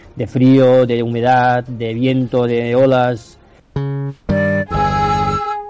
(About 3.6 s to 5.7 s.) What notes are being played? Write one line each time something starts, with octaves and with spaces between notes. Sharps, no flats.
C#3
G2 D#3 G3 D5
G1 E2 G#4 E6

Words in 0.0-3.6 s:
de frío, de humedad, de viento, de olas